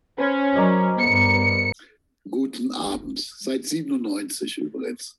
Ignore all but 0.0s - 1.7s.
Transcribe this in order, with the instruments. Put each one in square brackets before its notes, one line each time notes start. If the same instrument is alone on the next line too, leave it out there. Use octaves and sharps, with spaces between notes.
[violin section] C#4 [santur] B4 C5
[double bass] F#3 [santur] A#4 D5 D#5
[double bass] G2 B3 [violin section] C#7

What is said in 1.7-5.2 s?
Guten Abend. Seit 97 übrigens.